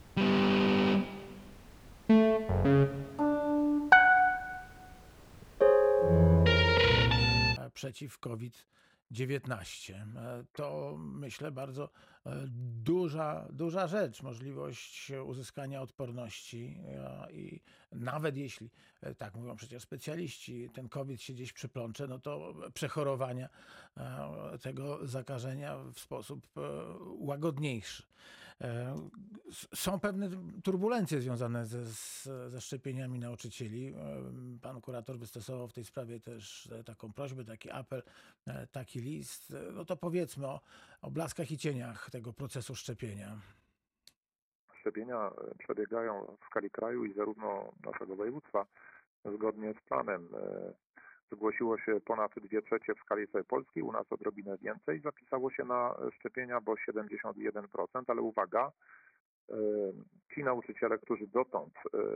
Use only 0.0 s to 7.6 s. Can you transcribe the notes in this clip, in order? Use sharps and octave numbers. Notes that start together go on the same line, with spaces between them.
G3 B3
A3
F#1
C#3
D4
F#5
G#4 C5 C#5
F2 E3
A#4
C2 A#2 A#4 B4
A5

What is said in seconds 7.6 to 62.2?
przeciw COVID-19. E, to myślę bardzo e, duża, duża rzecz, możliwość uzyskania odporności i nawet jeśli, tak mówią przecież specjaliści, ten COVID się gdzieś przyplącze, no to przechorowania tego zakażenia w sposób łagodniejszy. Są pewne turbulencje związane ze, ze szczepieniami nauczycieli. Pan kurator wystosował w tej sprawie też taką prośbę, taki apel, taki list. No to powiedzmy o, o blaskach i cieniach tego procesu szczepienia. Szczepienia przebiegają w skali kraju i zarówno naszego województwa zgodnie z planem. Zgłosiło się ponad 2 trzecie w skali całej Polski, u nas odrobinę więcej. Zapisało się na szczepienia, bo 71%, ale uwaga, e, ci nauczyciele, którzy dotąd e,